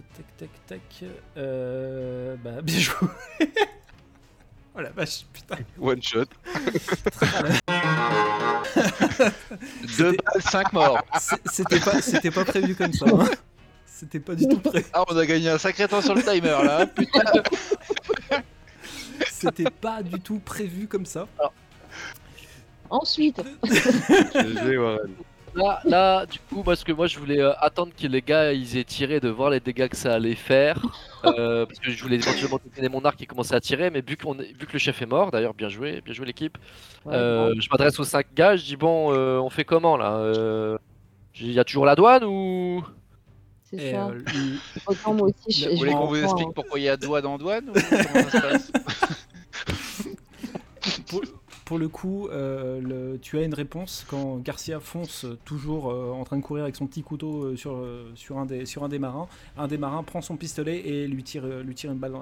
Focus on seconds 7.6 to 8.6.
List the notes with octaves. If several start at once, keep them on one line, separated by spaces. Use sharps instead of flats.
F3
D#3
A#2
G#2
G#2
A#2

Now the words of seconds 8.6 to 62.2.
Deux balles, 5 morts. C'était pas, c'était pas prévu comme ça. hein. C'était pas du tout prévu. Ah, on a gagné un sacré temps sur le timer là. hein, Putain. C'était pas du tout prévu comme ça. Ensuite, GG, Warren. Là, là, du coup, parce que moi je voulais euh, attendre que les gars ils aient tiré, de voir les dégâts que ça allait faire. euh, parce que je voulais éventuellement donner mon arc et commencer à tirer, mais vu, qu'on est- vu que le chef est mort, d'ailleurs, bien joué, bien joué l'équipe. ouais, euh, je m'adresse aux 5 gars, je dis bon, euh, on fait comment là Euh, Il y a toujours la douane ou? C'est ça. euh, Autant moi aussi, je, Vous voulez qu'on vous explique pourquoi il y a douane ou comment ça se passe? pour, le coup, euh, le- tu as une réponse quand Garcia fonce toujours euh, en train de courir avec son petit couteau euh, sur, euh, sur, un des, sur un des marins. Un des marins prend son pistolet et lui tire, euh, lui tire une balle dans